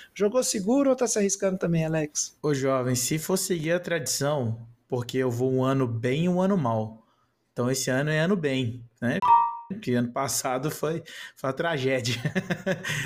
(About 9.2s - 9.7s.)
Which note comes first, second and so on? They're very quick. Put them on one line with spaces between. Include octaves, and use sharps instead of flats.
B5 D6 A#5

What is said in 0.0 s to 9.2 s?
Jogou seguro ou tá se arriscando também, Alex? Ô, jovem, se for seguir a tradição, porque eu vou um ano bem e um ano mal. Então esse ano é ano bem, né?